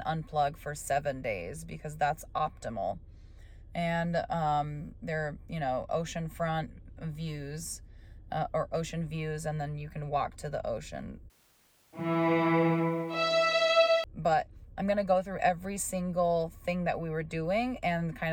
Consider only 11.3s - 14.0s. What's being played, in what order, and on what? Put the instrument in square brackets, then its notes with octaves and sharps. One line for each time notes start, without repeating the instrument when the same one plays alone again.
[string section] E3
E5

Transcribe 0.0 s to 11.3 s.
unplug for seven days because that's optimal. And um, they're, you know, oceanfront views uh, or ocean views, and then you can walk to the ocean.